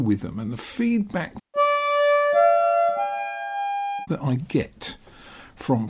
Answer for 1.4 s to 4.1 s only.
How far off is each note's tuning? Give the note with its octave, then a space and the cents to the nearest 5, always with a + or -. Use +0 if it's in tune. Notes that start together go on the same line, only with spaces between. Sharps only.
D5 -20
F5 -40
G5 +45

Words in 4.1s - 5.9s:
that I get from